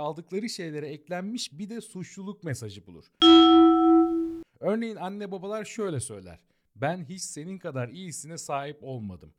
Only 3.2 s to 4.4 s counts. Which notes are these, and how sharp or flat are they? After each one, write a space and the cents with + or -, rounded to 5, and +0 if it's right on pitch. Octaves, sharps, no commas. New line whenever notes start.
E4 +0 F#5 -5